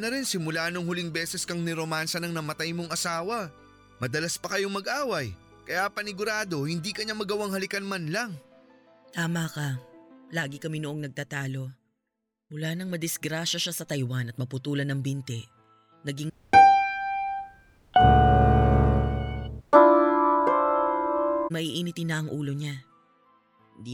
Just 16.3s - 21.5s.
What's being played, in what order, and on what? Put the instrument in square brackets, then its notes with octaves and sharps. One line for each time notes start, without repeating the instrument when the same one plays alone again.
[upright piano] G5
[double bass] C#2 A2 [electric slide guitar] F#5
[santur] D4 E4 F4
C5